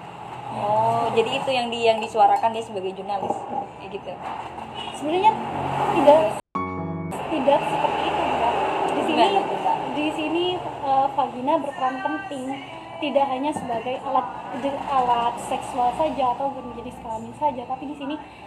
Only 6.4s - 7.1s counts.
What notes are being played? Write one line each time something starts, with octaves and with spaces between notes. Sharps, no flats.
F#2 C#6
E3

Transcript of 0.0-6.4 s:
Oh, jadi itu yang di yang disuarakan dia sebagai jurnalis kayak gitu. sebenarnya tidak